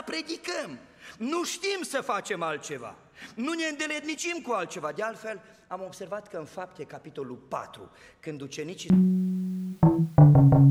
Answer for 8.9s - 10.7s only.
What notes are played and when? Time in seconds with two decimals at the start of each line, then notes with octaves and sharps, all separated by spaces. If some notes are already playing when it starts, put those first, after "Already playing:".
Already playing: F#3
9.83 E3
10.18 D3
10.35 C#3
10.52 C#3